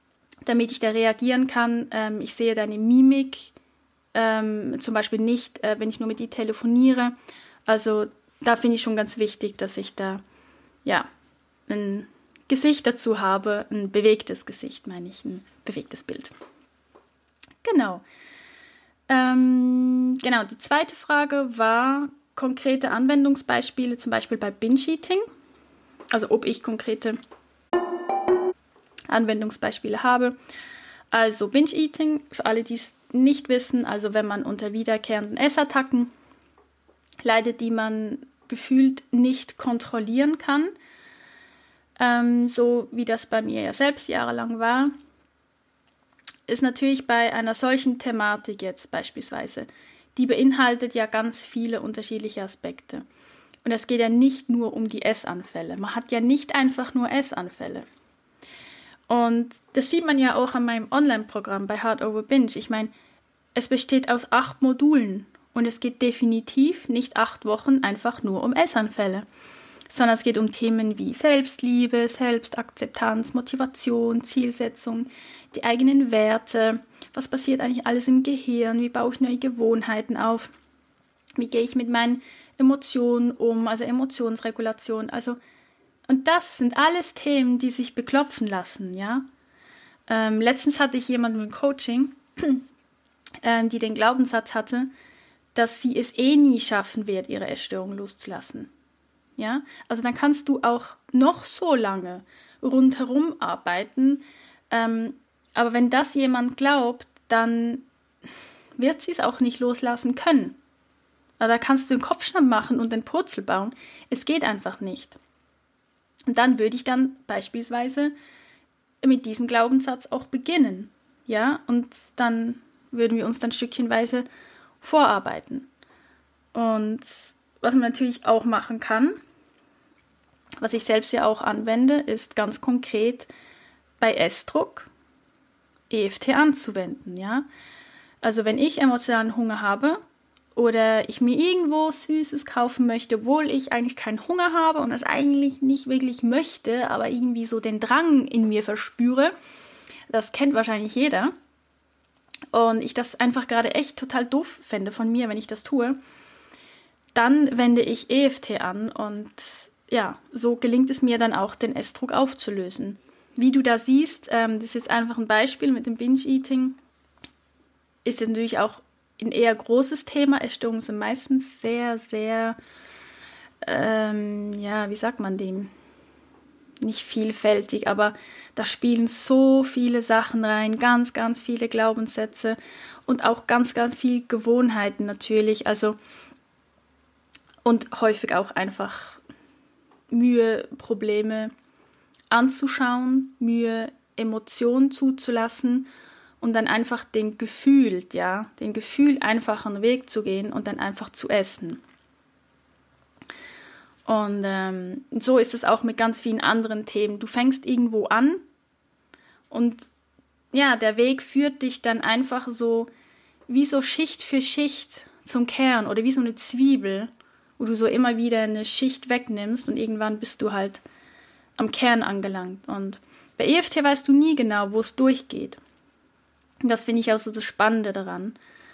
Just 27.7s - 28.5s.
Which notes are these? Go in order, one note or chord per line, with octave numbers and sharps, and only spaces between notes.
F4
G5
F#4